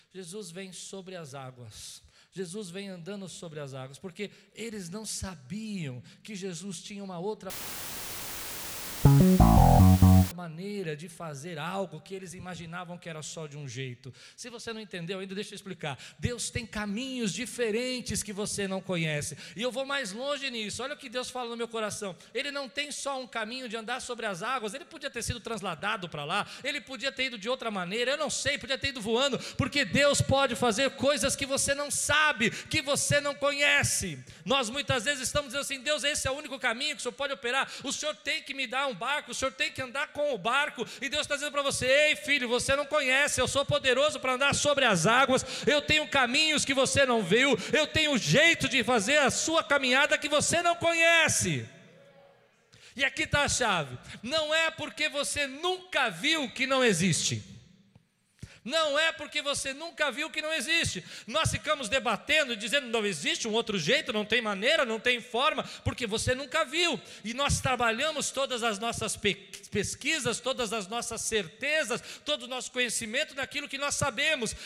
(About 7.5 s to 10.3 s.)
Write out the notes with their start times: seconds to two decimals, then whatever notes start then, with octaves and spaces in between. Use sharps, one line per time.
9.05 C#3
9.20 F#3
9.39 A1
9.57 E1
9.79 F#2
10.02 F#2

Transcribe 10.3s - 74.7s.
maneira de fazer algo que eles imaginavam que era só de um jeito. Se você não entendeu ainda, deixa eu explicar. Deus tem caminhos diferentes que você não conhece. E eu vou mais longe nisso. Olha o que Deus fala no meu coração. Ele não tem só um caminho de andar sobre as águas, ele podia ter sido transladado para lá, ele podia ter ido de outra maneira, eu não sei, podia ter ido voando, porque Deus pode fazer coisas que você não sabe, que você não conhece. Nós muitas vezes estamos dizendo assim: Deus, esse é o único caminho que o Senhor pode operar. O Senhor tem que me dar um barco, o Senhor tem que andar com o barco. E Deus está dizendo para você: Ei, filho, você não conhece, eu sou poderoso para andar sobre as águas. Eu tenho caminhos que você não viu, eu tenho jeito de fazer a sua caminhada que você não conhece. E aqui está a chave: não é porque você nunca viu que não existe. Não é porque você nunca viu que não existe. Nós ficamos debatendo, dizendo não existe um outro jeito, não tem maneira, não tem forma, porque você nunca viu. E nós trabalhamos todas as nossas pesquisas, todas as nossas certezas, todo o nosso conhecimento naquilo que nós sabemos.